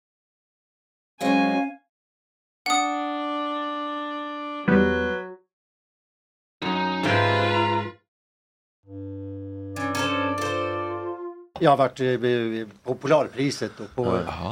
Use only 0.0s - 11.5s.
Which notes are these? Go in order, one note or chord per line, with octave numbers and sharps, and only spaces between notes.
F#3 G#3 C4 C#4 F5 G#5
D4 F#5 D#6
E2 F#3 G3 B3 B4
F#2 D#4
G#2 F3 F4 B4 C5 E5 G5
A#5
G2
E3 C#4 D5
F3 C#4 A4 C5
F4 A4 C5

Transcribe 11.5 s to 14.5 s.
Jag har varit eh, på Polarpriset och på,